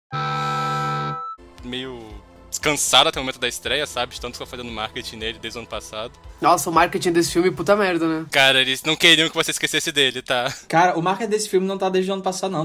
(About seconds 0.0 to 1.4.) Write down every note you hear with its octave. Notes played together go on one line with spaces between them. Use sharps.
D2 B4 G5 E6